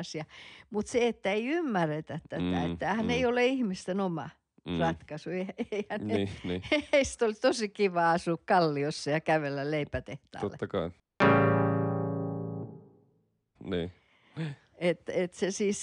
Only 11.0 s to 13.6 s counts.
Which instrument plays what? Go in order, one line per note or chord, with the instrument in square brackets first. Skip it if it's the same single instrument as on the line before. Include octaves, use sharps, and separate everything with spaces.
[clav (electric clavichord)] A1 C#3 G3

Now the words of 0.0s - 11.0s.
asia, mutta se, että ei ymmärretä tätä, mm, että hän mm. ei ole ihmisten oma mm. ratkaisu. Eihän niin, he, niin. Heistä oli tosi kiva asua Kalliossa ja kävellä leipätehtaalle. Totta kai,